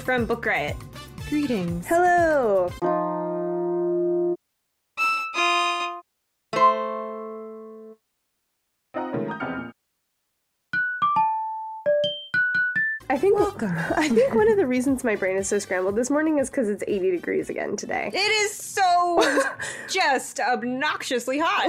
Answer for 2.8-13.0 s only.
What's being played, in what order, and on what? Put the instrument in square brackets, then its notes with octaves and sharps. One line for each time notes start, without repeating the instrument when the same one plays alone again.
[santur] F3 D#4 F4
[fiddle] E6
F4 D#6
[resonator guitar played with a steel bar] A3 C5
[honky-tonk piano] C4 D#4 F4 D#5 F#5 A#5
D#3 F3 G#3 A3 B3 C#4
A#5 D#6 G6
F1 E2 B3 C4 F6 C#7
A#2
[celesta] F#6
D6
A5
D5
G7
F#6
F#6
A6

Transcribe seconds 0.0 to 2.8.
from Book Riot. Greetings. Hello.